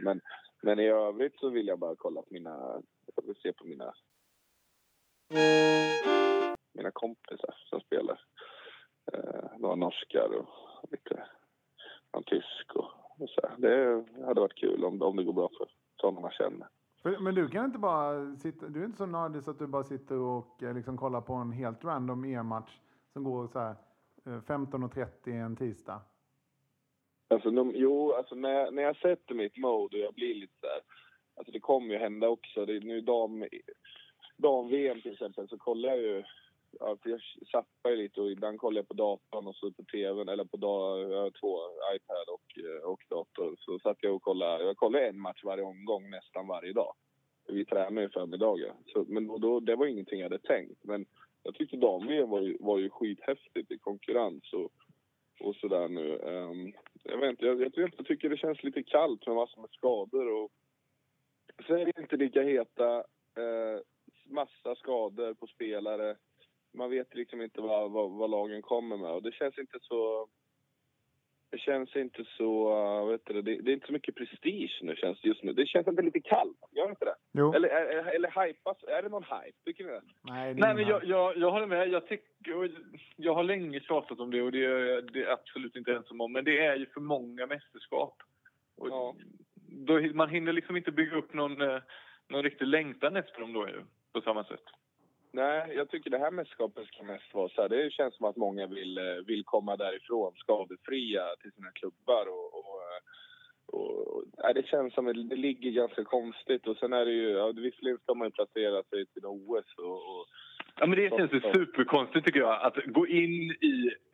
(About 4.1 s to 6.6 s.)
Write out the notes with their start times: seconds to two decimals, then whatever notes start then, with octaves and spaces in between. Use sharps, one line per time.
5.33 D#3 A#4 G#5
6.03 D4 F4 G4